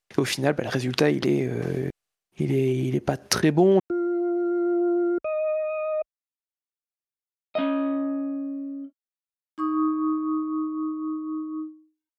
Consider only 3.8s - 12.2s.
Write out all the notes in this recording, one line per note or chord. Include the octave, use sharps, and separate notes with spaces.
F4
D#5
C#4 D#5
D#4 C#6 D#6